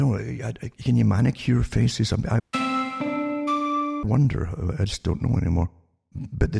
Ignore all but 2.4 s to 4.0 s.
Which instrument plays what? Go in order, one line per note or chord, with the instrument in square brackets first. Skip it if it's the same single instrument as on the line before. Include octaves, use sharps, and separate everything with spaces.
[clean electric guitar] C4 [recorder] E6
[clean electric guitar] D4
[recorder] D6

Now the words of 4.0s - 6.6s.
wonder. I just don't know anymore. But the,